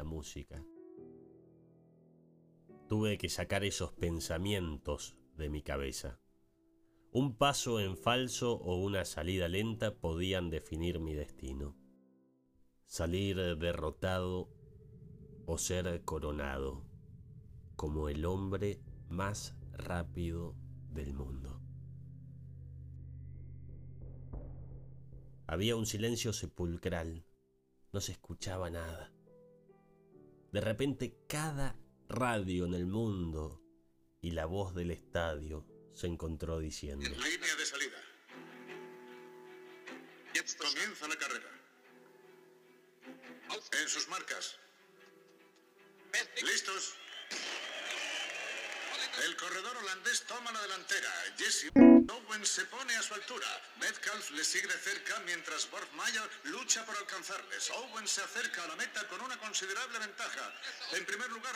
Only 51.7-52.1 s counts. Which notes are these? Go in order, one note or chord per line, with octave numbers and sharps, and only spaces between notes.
B3 C#4 E4